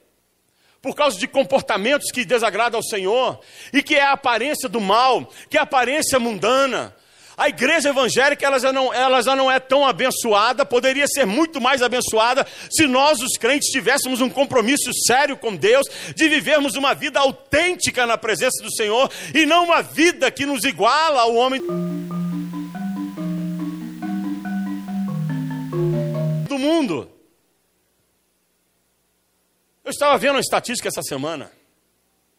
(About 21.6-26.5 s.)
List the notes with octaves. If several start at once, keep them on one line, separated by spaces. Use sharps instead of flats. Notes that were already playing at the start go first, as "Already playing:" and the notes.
Already playing: F4
F3
D4
F3
D4
D4
G3
D4
F3 D#4
F3
D4 D#4
A#3
G3 D#4
D4
G3
D4
G3
D#3
C4
C4
D#3 F4
A#3 D5
D#3 D#5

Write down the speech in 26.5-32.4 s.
do mundo. Eu estava vendo uma estatística essa semana.